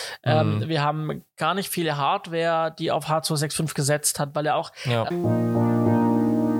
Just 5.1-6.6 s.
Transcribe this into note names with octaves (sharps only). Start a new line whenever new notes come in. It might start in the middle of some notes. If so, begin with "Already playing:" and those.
Already playing: F3
A#2 D#4
A#2 D4
A#2 D#4